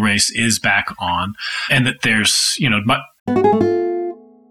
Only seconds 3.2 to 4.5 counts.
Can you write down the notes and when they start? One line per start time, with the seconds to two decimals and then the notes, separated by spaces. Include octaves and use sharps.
3.27 B3
3.36 F#4
3.44 G#4
3.52 A3
3.61 F4